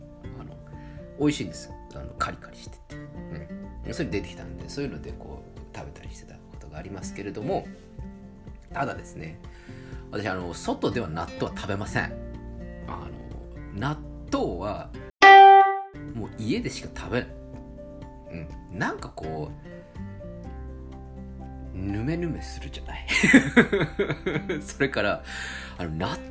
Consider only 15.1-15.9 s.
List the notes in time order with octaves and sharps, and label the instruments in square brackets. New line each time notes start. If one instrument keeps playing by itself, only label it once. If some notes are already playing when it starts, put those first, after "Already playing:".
[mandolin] G4